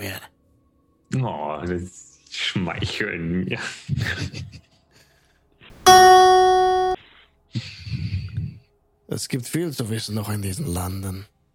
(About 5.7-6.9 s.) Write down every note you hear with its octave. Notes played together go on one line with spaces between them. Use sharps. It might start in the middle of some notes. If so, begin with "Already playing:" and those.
F#4